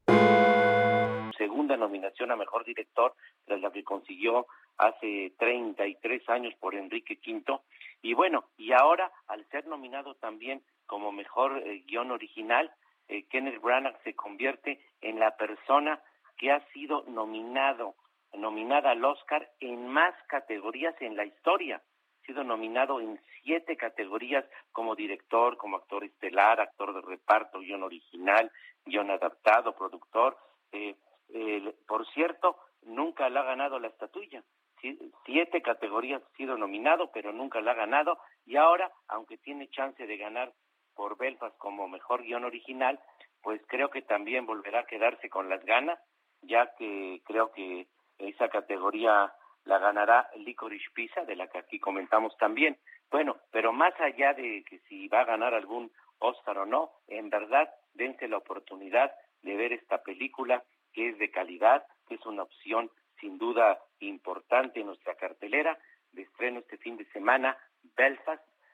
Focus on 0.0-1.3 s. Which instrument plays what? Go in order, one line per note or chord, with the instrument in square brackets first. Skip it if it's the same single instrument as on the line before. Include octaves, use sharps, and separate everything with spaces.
[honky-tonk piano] A2 A3 [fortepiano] G#3 F4 [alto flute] B4 [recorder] F5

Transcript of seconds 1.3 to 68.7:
segunda nominación a mejor director, tras la que consiguió hace 33 años por Enrique V. Y bueno, y ahora, al ser nominado también como mejor eh, guion original, eh, Kenneth Branagh se convierte en la persona que ha sido nominado, nominada al Oscar en más categorías en la historia. Ha sido nominado en siete categorías como director, como actor estelar, actor de reparto, guion original, guion adaptado, productor. Eh, por cierto, nunca le ha ganado la estatuilla. Si- Siete categorías ha sido nominado, pero nunca la ha ganado. Y ahora, aunque tiene chance de ganar por Belfast como mejor guion original, pues creo que también volverá a quedarse con las ganas, ya que creo que esa categoría la ganará Licorice Pizza, de la que aquí comentamos también. Bueno, pero más allá de que si va a ganar algún Oscar o no, en verdad, dense la oportunidad de ver esta película que es de calidad, que es una opción sin duda importante en nuestra cartelera de estreno este fin de semana, Belfast,